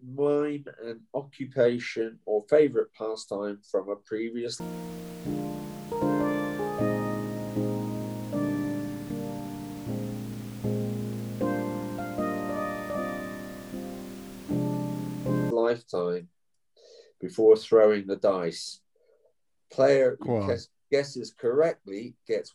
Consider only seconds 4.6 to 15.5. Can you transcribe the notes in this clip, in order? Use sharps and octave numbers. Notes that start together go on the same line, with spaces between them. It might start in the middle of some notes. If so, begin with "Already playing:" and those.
Already playing: F3 A#3 D#4 A#4
D3 G#3 D4 F4
A#4
D3 G#3 D4 F4 C5
D5
G#4
A#2 G#3 C4 D#4 D#5
A#2 G#3 C4 D#4
D3 G3 A#3 D4 D5
D3 G3 A#3 D4
A#2 G#3 C4
A#2 G#3 C4
G3 A#3 D4 F4 C5
F5
G3 A#3 D4 F4 D#5
D5
D#5
D5
G3 C4 F4 D#5
G3 C4 F4
C3 F3 G#3 D4
C3 F3 G#3 D4 C5